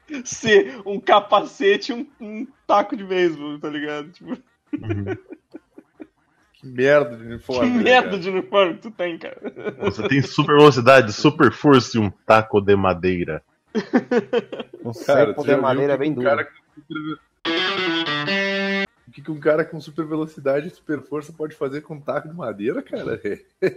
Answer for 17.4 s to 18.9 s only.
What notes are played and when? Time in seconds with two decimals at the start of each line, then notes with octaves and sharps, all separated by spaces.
17.46 E3
17.57 F#3
17.67 G3
17.77 F#3
17.86 E3
18.07 D3
18.27 G3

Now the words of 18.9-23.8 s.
O que, que um cara com super velocidade e super força pode fazer com um taco de madeira, cara?